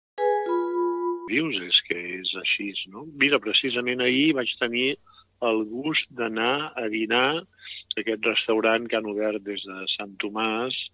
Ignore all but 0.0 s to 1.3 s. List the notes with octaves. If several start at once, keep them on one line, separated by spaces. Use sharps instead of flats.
G#4 B4 G#5
F4 B5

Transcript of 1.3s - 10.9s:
dius, és que és així, no? Mira, precisament ahir vaig tenir el gust d'anar a dinar aquest restaurant que han obert des de Sant Tomàs,